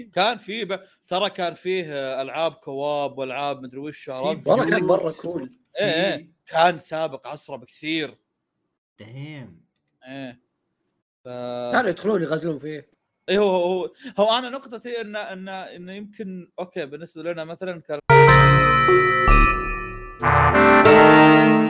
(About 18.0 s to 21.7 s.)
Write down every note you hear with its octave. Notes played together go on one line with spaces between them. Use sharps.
C#3 A#4 B6 D7
A#1 C5 D#6 E6 A6 A#6
F#4
D1 D6 D#7
E2 A#2 D3
G3 A3 C4 D4
D#3 A3 D#4 A#4 E6 F6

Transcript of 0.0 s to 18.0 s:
كان في ب... ترى كان فيه آه، ألعاب co-op وألعاب مدري وش والله كان. مره cool. إيه إيه. كان سابق عصره بكثير. دايم. إيه. ف... كانوا يدخلون يغزلون فيه. اي هو هو هو أنا نقطتي إن إن انه يمكن okay بالنسبة لنا مثلا كان